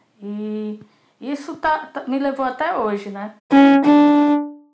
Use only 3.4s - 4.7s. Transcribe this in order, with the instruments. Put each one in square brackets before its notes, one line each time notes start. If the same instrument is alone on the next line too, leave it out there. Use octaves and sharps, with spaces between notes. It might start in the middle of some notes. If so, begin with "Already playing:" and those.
[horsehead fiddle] C#4
D4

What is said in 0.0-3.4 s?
E isso tá, tá, me levou até hoje, né?